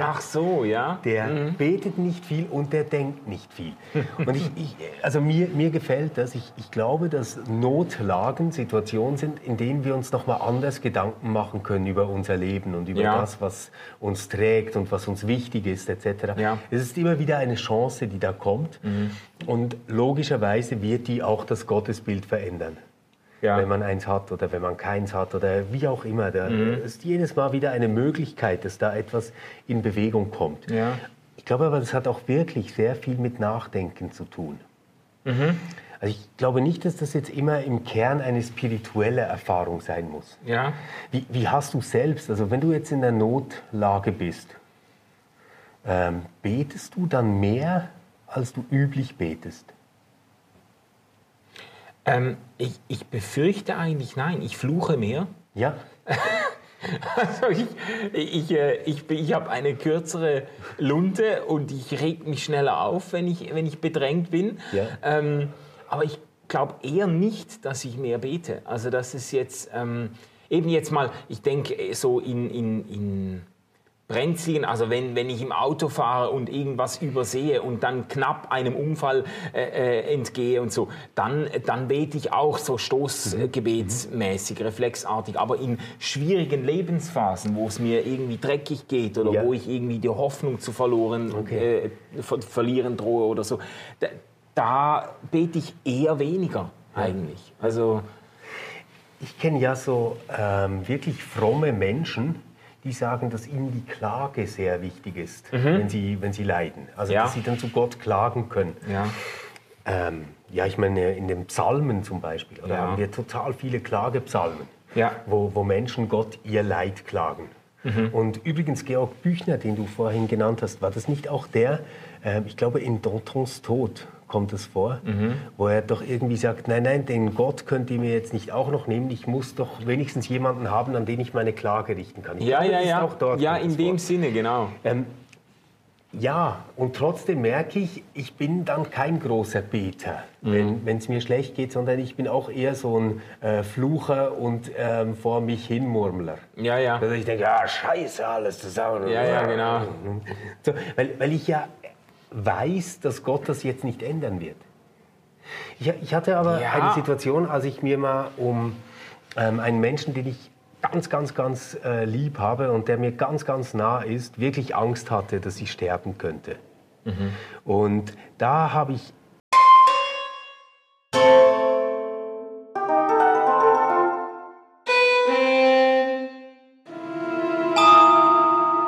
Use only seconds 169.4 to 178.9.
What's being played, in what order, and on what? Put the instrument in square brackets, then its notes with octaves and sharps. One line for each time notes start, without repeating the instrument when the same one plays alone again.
[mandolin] C6
C#5
[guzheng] A3 C4 A4 C#5
[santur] G4
D#4
A4
F#5
B4
C4
A4
A4
F4
[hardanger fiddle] B4
C4
[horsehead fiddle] E4 F4
[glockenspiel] G#5 A#5 D#6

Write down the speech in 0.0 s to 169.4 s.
Ja. Ach so, ja. Der mhm. betet nicht viel und der denkt nicht viel. Und ich, ich, also mir, mir gefällt das. Ich, ich glaube, dass Notlagen Situationen sind, in denen wir uns nochmal anders Gedanken machen können über unser Leben und über ja. das, was uns trägt und was uns wichtig ist, etc. Ja. Es ist immer wieder eine Chance, die da kommt. Mhm. Und logischerweise wird die auch das Gottesbild verändern ja. wenn man eins hat oder wenn man keins hat oder wie auch immer. Da mhm. ist jedes Mal wieder eine Möglichkeit, dass da etwas in Bewegung kommt. Ja. Ich glaube aber, das hat auch wirklich sehr viel mit Nachdenken zu tun. Mhm. Also ich glaube nicht, dass das jetzt immer im Kern eine spirituelle Erfahrung sein muss. Ja. Wie, wie hast du selbst, also wenn du jetzt in der Notlage bist, ähm, betest du dann mehr, als du üblich betest? Ähm, ich, ich befürchte eigentlich nein. Ich fluche mehr. Ja. Also ich, ich, äh, ich, ich habe eine kürzere Lunte und ich reg mich schneller auf, wenn ich, wenn ich bedrängt bin. Ja. Ähm, aber ich glaube eher nicht, dass ich mehr bete. Also das ist jetzt ähm, eben jetzt mal, ich denke so in, in, in brenzligen, also wenn, wenn ich im Auto fahre und irgendwas übersehe und dann knapp einem Unfall äh, äh entgehe und so, dann, dann bete ich auch so stoßgebetsmäßig, reflexartig. Aber in schwierigen Lebensphasen, wo es mir irgendwie dreckig geht oder ja. wo ich irgendwie die Hoffnung zu verloren, okay. äh, ver verlieren drohe oder so, da, da bete ich eher weniger eigentlich. Also ich kenne ja so ähm, wirklich fromme Menschen, die sagen, dass ihnen die Klage sehr wichtig ist, mhm. wenn, sie, wenn sie leiden. Also, ja. dass sie dann zu Gott klagen können. Ja. Ähm, ja, ich meine, in den Psalmen zum Beispiel, oder ja. haben wir total viele Klagepsalmen, ja. wo, wo Menschen Gott ihr Leid klagen. Mhm. Und übrigens, Georg Büchner, den du vorhin genannt hast, war das nicht auch der, äh, ich glaube, in Dantons Tod kommt es vor, mhm. wo er doch irgendwie sagt, nein, nein, den Gott könnt ihr mir jetzt nicht auch noch nehmen, ich muss doch wenigstens jemanden haben, an den ich meine Klage richten kann. Ich ja, glaube, ja, ja. ja, in dem vor. Sinne, genau. Ähm, ja, und trotzdem merke ich, ich bin dann kein großer Beter, mhm. wenn es mir schlecht geht, sondern ich bin auch eher so ein äh, Flucher und ähm, vor mich hin Murmler. Ja, ja. Also ich denke, ja, scheiße alles zusammen. Ja, ja, genau. So, weil, weil ich ja weiß, dass Gott das jetzt nicht ändern wird. Ich, ich hatte aber ja. eine Situation, als ich mir mal um ähm, einen Menschen, den ich ganz, ganz, ganz äh, lieb habe und der mir ganz, ganz nah ist, wirklich Angst hatte, dass ich sterben könnte. Mhm. Und da habe ich